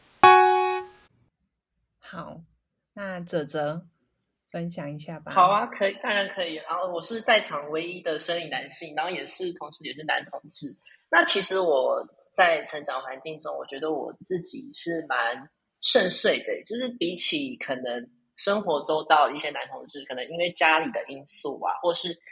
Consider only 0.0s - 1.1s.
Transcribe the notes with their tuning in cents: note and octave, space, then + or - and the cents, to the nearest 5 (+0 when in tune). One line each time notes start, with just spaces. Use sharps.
F#4 +0 G#5 +0 C#6 +0